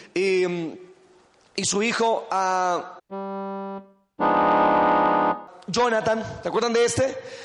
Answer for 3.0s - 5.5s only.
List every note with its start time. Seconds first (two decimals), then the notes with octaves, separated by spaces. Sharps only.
3.11 G3
4.20 F3 G#3 B3 D4 D#4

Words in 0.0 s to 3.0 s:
y, su hijo uh,